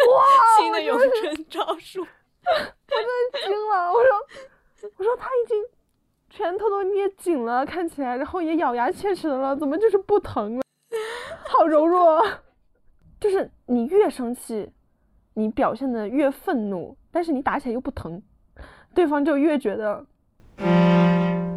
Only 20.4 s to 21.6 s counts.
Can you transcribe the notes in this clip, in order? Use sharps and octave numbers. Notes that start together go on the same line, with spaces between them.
F3 G3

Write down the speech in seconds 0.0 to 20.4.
新的咏春招数！我真的惊了，我说，我说他已经拳头都捏紧了，看起来，然后也咬牙切齿的了，怎么就是不疼了？好柔弱，就是你越生气，你表现的越愤怒，但是你打起来又不疼，对方就越觉得